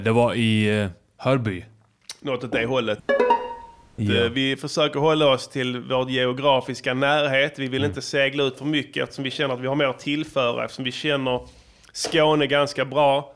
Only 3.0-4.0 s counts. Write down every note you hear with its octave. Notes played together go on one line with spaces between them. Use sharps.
C#5
B4
A#5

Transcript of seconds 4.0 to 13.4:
Eh, Vi försöker hålla oss till vår geografiska närhet. Vi vill Mm. inte segla ut för mycket eftersom vi känner att vi har mer att tillföra. Eftersom vi känner Skåne ganska bra.